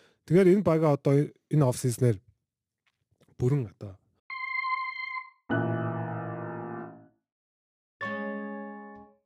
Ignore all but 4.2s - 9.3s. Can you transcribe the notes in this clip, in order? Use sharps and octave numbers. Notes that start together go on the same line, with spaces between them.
C6
A1 A#2 E3 F#6
G#3 C#4 C#5 C#6 A6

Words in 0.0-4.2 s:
Тэгэхээр энэ бага одоо энэ оф сизнэр бүрэн одоо